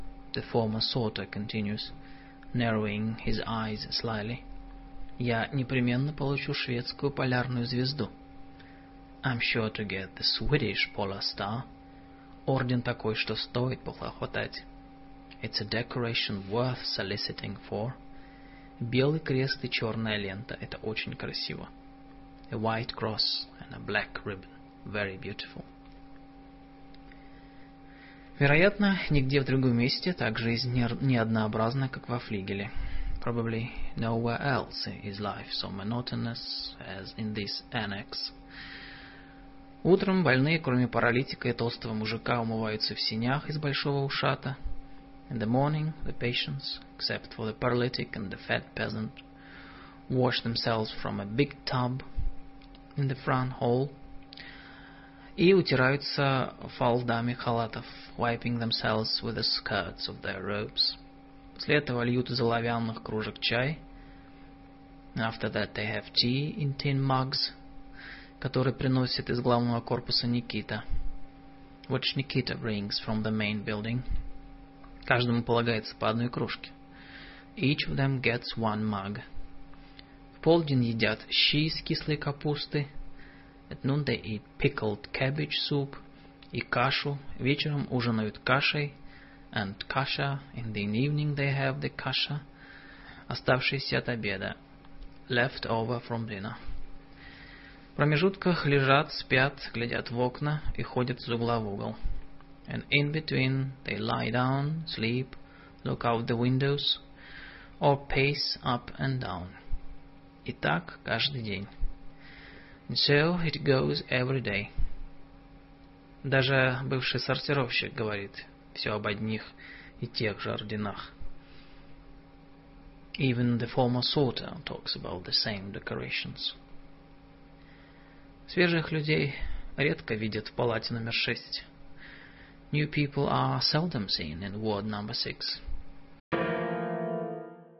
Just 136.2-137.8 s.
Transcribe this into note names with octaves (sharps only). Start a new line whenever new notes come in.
E3 F3 A3 A#3